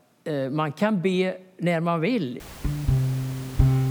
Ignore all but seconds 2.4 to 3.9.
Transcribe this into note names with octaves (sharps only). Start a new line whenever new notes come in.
D3
C3
C3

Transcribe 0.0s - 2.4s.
eh, man kan be när man vill.